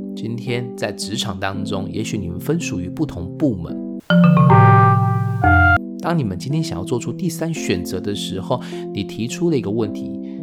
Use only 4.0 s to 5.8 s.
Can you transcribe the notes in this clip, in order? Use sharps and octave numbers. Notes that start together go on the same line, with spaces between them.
F3
D3
C3
A2 G4
F2 F5